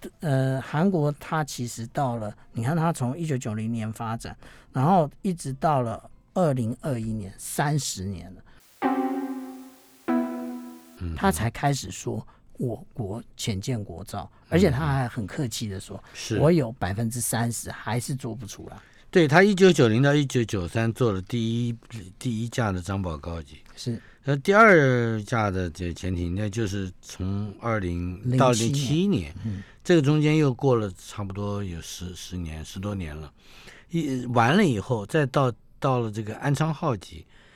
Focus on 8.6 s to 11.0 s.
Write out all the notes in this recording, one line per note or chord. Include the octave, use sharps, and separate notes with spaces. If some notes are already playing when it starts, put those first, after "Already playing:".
C4 C#4 F#4 G4
B3 E4